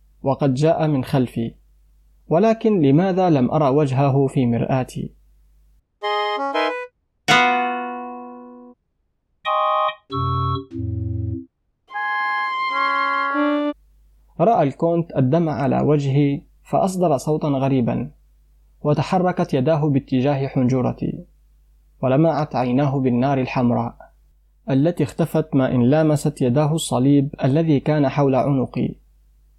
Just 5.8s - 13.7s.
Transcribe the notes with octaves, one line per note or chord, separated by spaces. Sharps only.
G#4 D#5 C6
C#4
D#4 A#4 B4 E5 G#5 C6
B4
B3 F4 F#4
D#5 G5 G#5 C6 C#6 D#6
F#2 C3 C#6 E6
F2 A2
G#5 C6
C#4
D4